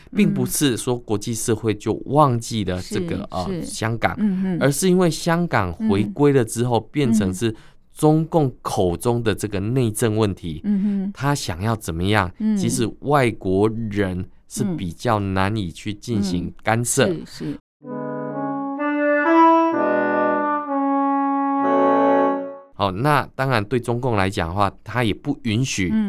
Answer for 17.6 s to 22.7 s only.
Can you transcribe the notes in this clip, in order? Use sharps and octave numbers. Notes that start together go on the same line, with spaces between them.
D3 G#3 B3
C#4
D4
E4
B2 G#3 D4
C#4
B2 F#3 A3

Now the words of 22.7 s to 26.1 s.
好，那当然对中共来讲的话，他也不允许